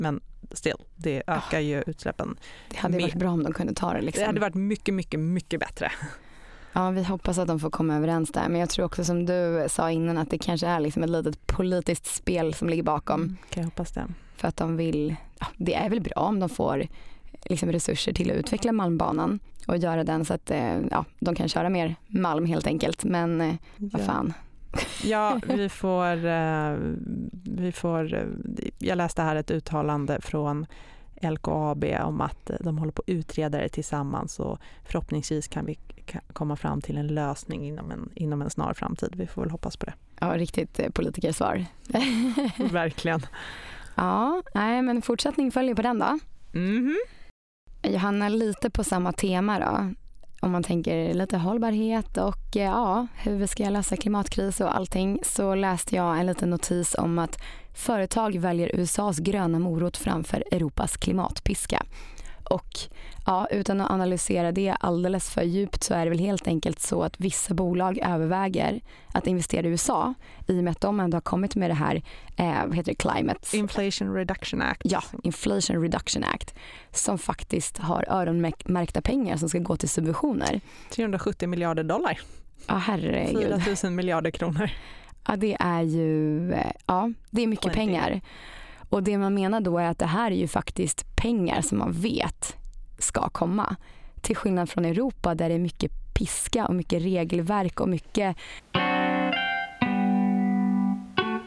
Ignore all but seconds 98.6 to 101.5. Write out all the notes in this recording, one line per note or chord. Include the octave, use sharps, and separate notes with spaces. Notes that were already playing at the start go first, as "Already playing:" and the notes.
F#3 C4 D4 F#4
F5 G5
G3 B3
A3 F#4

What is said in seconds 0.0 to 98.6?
Men still, det ökar ju utsläppen. Det hade Mer. varit bra om de kunde ta det. Liksom. Det hade varit mycket, mycket, mycket bättre. Ja, vi hoppas att de får komma överens där. Men jag tror också som du sa innan att det kanske är liksom ett litet politiskt spel som ligger bakom. Mm, kan jag hoppas det. För att de vill, ja, det är väl bra om de får liksom resurser till att utveckla Malmbanan och göra den så att eh, ja, de kan köra mer malm helt enkelt. Men eh, vad Ja. fan, Ja, vi får, eh, vi får... Jag läste här ett uttalande från LKAB om att de håller på att utreda det tillsammans och förhoppningsvis kan vi komma fram till en lösning inom en, inom en snar framtid. Vi får väl hoppas på det. ja, riktigt politikersvar. Verkligen. ja, nej men fortsättning följer på den då. Mhm. Johanna, lite på samma tema då. Om man tänker lite hållbarhet och eh, ja, hur vi ska lösa klimatkris och allting så läste jag en liten notis om att företag väljer USAs gröna morot framför Europas klimatpiska. Och ja, utan att analysera det alldeles för djupt så är det väl helt enkelt så att vissa bolag överväger att investera i USA i och med att de ändå har kommit med det här, eh, vad heter det, climate Inflation Reduction Act. Ja, Inflation Reduction Act som faktiskt har öronmärkta pengar som ska gå till subventioner. 370 miljarder dollar. Ja, herregud. 4 000 miljarder kronor. Ja, det är ju eh, ja, det är mycket pengar. Och det man menar då är att det här är ju faktiskt pengar som man vet ska komma. Till skillnad från Europa där det är mycket piska och mycket regelverk och mycket